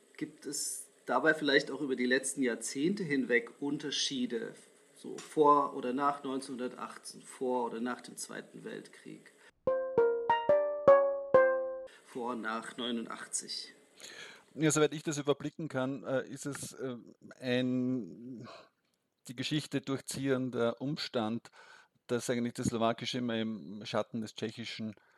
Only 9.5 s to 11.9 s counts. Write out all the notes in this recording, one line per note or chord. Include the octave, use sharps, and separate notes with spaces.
C5
A#4
A#5
D5
C#5
C5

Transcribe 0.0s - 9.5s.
Gibt es dabei vielleicht auch über die letzten Jahrzehnte hinweg Unterschiede so vor oder nach 1918, vor oder nach dem Zweiten Weltkrieg,